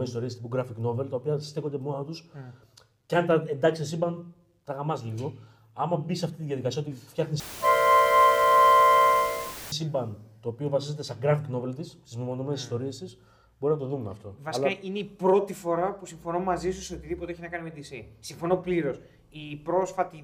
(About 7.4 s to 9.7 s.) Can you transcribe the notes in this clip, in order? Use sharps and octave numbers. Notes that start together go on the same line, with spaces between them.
A#4 C5 D5 E5 C6